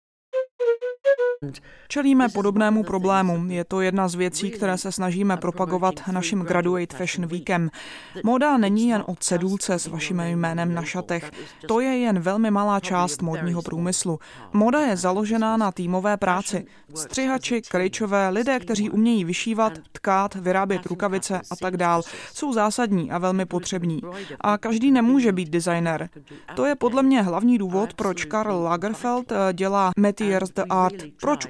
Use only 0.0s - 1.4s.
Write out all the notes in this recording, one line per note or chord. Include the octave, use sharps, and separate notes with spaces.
C5
B4
A#4
B4
C#5
B4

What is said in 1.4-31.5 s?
Čelíme podobnému problému. Je to jedna z věcí, které se snažíme propagovat naším Graduate Fashion Weekem. Moda není jen o cedulce s vaším jménem na šatech. To je jen velmi malá část módního průmyslu. Moda je založená na týmové práci. Střihači, kryčové, lidé, kteří umějí vyšívat, tkát, vyrábět rukavice a tak dál, jsou zásadní a velmi potřební. A každý nemůže být designer. To je podle mě hlavní důvod, proč Karl Lagerfeld eh, dělá Metiers the Art proč